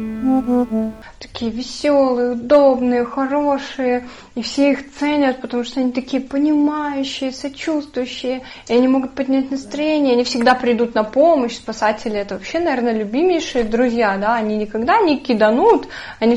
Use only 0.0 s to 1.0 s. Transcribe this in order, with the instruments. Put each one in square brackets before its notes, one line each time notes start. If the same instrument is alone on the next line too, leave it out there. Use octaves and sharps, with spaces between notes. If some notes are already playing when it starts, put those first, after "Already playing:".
Already playing: [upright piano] A3
[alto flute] C4
B3
A3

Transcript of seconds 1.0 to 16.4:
такие веселые, удобные, хорошие, и все их ценят, потому что они такие понимающие, сочувствующие, и они могут поднять настроение, они всегда придут на помощь, спасатели это вообще, наверное, любимейшие друзья, да, они никогда не киданут, они